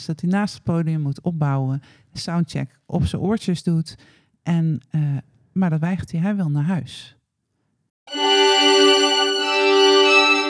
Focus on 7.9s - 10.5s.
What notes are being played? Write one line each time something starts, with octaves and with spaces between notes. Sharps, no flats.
D4 G4 F#6
D4 G4 E6
F#6
E6